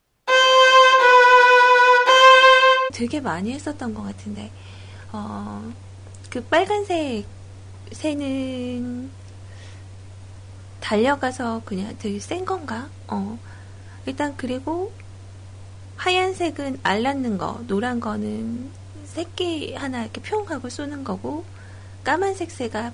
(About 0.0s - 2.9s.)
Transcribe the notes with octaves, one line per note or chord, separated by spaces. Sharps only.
C5
B4
C5